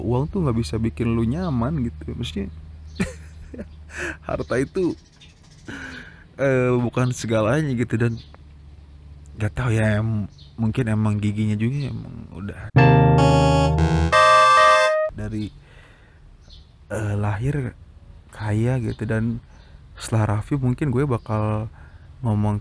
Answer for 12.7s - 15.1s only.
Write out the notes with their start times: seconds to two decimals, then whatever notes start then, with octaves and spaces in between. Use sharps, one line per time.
12.76 D#2 C3 A#3 A5
13.18 C#4
13.77 E2
14.13 C5 D#5 A5 D6
14.57 D#5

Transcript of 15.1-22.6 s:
dari eh, lahir kaya gitu. Dan setelah Raffi mungkin gue bakal ngomong